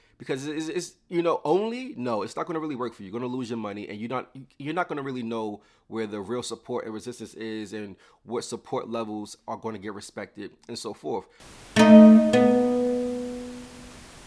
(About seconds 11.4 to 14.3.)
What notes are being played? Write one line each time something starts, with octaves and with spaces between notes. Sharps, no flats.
A3 D#4
B3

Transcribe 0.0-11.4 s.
Because it's, it's you know only no it's not going to really work for you. You're going to lose your money and you're not you're not going to really know where the real support and resistance is and what support levels are going to get respected and so forth.